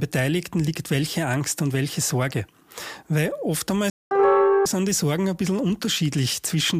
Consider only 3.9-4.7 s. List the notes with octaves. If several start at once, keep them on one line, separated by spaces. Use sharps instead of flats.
G4 A4 C5 C#5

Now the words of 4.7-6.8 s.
sind die Sorgen ein bisschen unterschiedlich zwischen